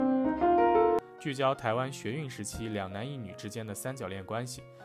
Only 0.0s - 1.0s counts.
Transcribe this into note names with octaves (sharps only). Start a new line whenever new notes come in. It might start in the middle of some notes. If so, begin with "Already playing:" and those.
Already playing: C4 D4
D#4
F4
A#4
A4